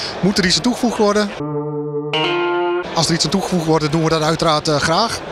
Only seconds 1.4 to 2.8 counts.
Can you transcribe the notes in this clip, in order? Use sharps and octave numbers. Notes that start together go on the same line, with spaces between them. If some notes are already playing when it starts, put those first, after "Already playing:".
Already playing: D3
D#3
F3